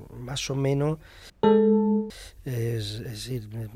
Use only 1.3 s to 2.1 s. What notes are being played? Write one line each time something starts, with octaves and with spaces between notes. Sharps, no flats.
G#3 A4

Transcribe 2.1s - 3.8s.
Es, es decir,